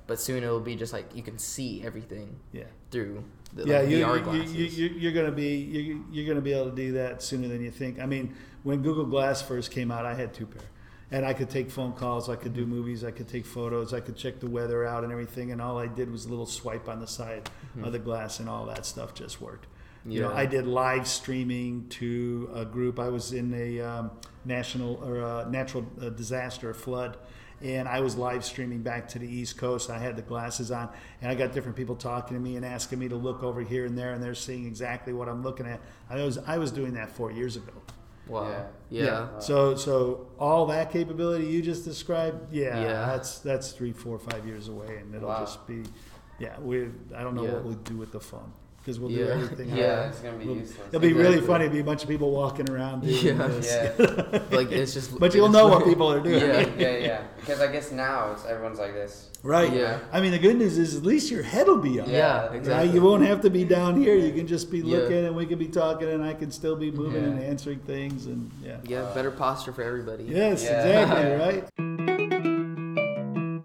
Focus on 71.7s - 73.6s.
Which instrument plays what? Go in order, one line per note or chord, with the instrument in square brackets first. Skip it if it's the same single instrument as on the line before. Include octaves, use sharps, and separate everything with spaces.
[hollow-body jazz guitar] E3
E3
F#4
E3 G#4
F#4
E3
E4
E3
E3
C#2 D5
C#2
E3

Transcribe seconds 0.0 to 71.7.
But soon it'll be just like you can see everything Yeah. through the yeah, like, you, VR glasses. You, you, you're going to be you're, you're to be able to do that sooner than you think. I mean, when Google Glass first came out, I had two pair, and I could take phone calls, I could do movies, I could take photos, I could check the weather out and everything, and all I did was a little swipe on the side mm-hmm. of the glass, and all that stuff just worked. You know, I did live streaming to a group. I was in a um, national or a natural uh, disaster, a flood, and I was live streaming back to the East Coast. I had the glasses on, and I got different people talking to me and asking me to look over here and there, and they're seeing exactly what I'm looking at. I was I was doing that four years ago, Wow. Yeah. Yeah. So so all that capability you just described, yeah, Yeah. that's that's three, four, five years away, and it'll Wow. just be, yeah. We I don't know Yeah. what we'll do with the phone because we'll do Yeah. everything. Yeah. Yeah, it's gonna be We'll- useless. It'll be really funny. It'll be a bunch of people walking around doing Yeah. this. Yeah. Like it's just. But you'll it's know what people are doing. Yeah. yeah, yeah. Because I guess now it's everyone's like this. Right. Yeah. I mean, the good news is at least your head will be up. Yeah, exactly. Right? You won't have to be down here. You can just be Yeah. looking, and we can be talking, and I can still be moving Yeah. and answering things, and yeah. Yeah, uh, better posture for everybody. Yes, Yeah. exactly. Right.